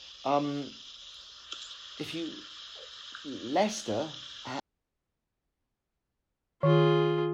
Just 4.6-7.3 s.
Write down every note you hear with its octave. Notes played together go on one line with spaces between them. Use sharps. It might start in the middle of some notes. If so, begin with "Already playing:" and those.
D#3 F4 G#4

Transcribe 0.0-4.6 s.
um if you Leicester